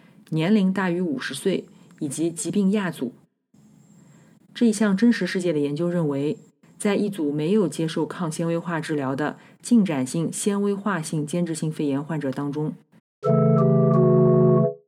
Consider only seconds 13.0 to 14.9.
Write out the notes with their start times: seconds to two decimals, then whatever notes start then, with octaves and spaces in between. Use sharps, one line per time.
13.24 C#3 E3 A3 A4
13.59 G4
13.94 F#4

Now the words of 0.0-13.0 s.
年龄大于五十岁以及疾病亚组。这一项真实世界的研究认为，在一组没有接受抗纤维化治疗的进展性纤维化性间质性肺炎患者当中，